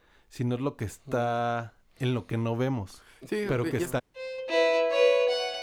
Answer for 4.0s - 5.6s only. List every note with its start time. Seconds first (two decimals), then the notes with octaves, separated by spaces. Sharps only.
4.15 C5
4.49 E4 B4
4.91 B4 C#5
5.28 F#5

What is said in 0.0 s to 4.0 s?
sino es lo que está en lo que no vemos, Sí, pero que es- está